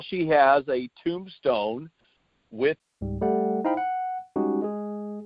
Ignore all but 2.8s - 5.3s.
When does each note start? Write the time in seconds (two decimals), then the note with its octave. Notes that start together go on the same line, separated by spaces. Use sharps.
3.01 C#2 G#2 G3
3.22 G3 A3 A4 F#5
3.64 D#4 E4 C5 F5 G5 B5
3.77 F#5
4.36 G3 G#3 C#4 D#4 F#4 G4
4.62 G#3 G#4